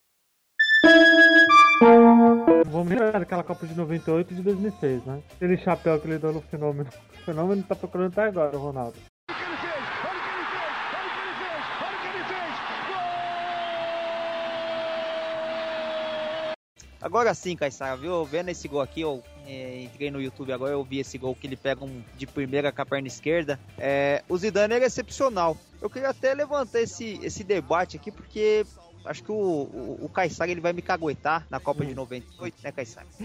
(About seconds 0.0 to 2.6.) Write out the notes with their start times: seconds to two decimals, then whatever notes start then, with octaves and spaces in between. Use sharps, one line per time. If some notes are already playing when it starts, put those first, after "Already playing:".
0.59 A6
0.84 D#4 E4 E5 G#6
1.49 D6
1.81 A#3 A#4 F5 A5
2.48 E4 B4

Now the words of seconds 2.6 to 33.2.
Não vamos lembrar daquela Copa de 98 e de 2006, né? Aquele chapéu que ele deu no fenômeno. O fenômeno tá procurando até agora, o Ronaldo. Agora sim, Caissara, viu? Vendo esse gol aqui, eu é, entrei no YouTube agora, eu vi esse gol que ele pega um de primeira com a perna esquerda. É, o Zidane era excepcional. Eu queria até levantar esse, esse debate aqui, porque acho que o, o, o ele vai me caguetar na Copa de 98, né, Caissara?